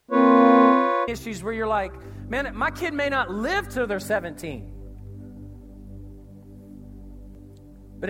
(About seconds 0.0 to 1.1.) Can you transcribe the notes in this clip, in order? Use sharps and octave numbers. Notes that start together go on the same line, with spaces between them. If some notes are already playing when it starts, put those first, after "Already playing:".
A#3 C4 F4 B4 C#5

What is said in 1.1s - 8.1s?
issues where you're like, man, my kid may not live till they're 17. But